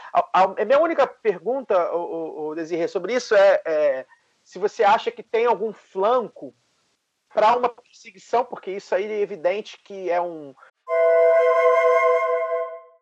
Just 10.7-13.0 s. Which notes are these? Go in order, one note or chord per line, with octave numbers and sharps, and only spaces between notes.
B4 C5 E5 C6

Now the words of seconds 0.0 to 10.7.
A, a, a, minha única pergunta, o, o Desirê, sobre isso é, é se você acha que tem algum flanco para uma perseguição, porque isso aí é evidente que é um